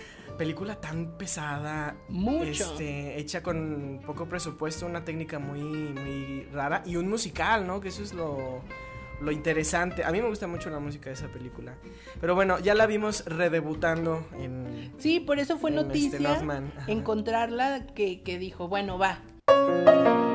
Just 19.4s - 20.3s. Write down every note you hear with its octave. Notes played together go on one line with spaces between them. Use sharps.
C#4 C#5
F3
C#4 D#5
A#3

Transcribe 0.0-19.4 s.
película tan pesada, Mucho. este hecha con poco presupuesto, una técnica muy muy rara y un musical, ¿no? Que eso es lo lo interesante. A mí me gusta mucho la música de esa película. Pero bueno, ya la vimos redebutando en Sí, por eso fue en este noticia. Ajá. encontrarla que, que dijo, bueno, va,